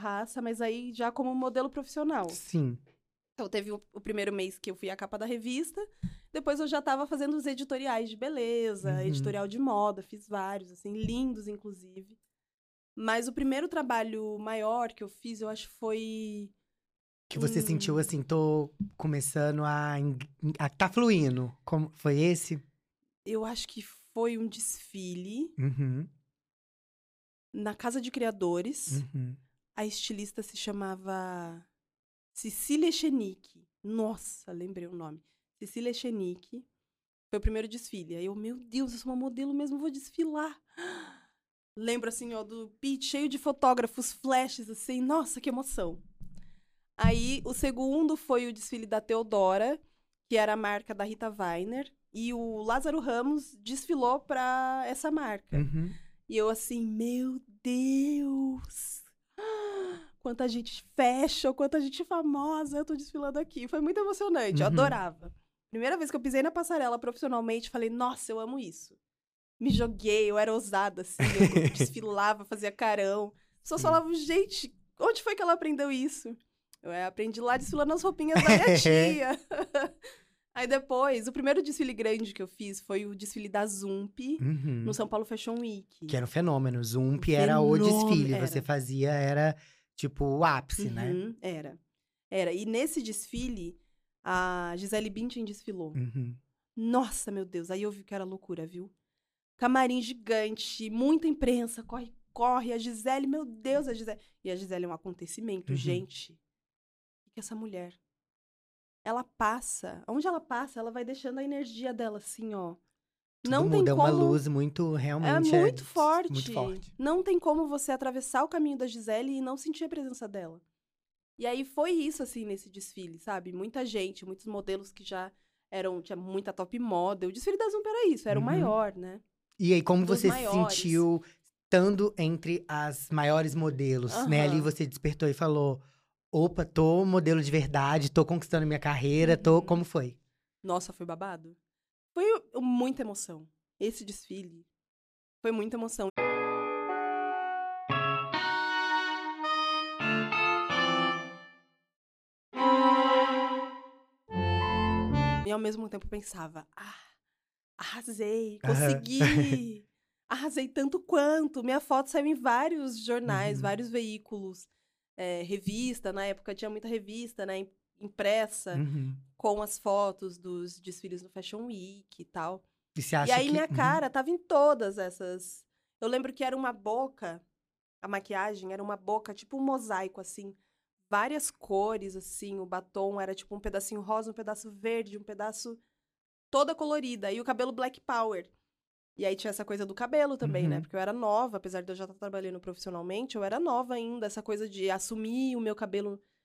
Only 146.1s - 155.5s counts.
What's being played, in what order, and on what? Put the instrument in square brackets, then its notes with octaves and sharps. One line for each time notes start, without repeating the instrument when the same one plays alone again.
[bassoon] B2 [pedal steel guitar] D4 G#4
[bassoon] F#4
[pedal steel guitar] C#3 C#5 E5
[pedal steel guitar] D#4 [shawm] F#4
[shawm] D#5
[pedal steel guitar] D3 A3 [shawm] F4
[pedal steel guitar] F4 A4 [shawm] D#6
[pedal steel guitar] E3 F3 C4 [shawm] D5
[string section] C4 C#4 B5
[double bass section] F#2 F3 F#3 [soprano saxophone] A4
[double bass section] F1 F2 [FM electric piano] B5 C6
[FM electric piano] C#2 C#3 [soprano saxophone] D4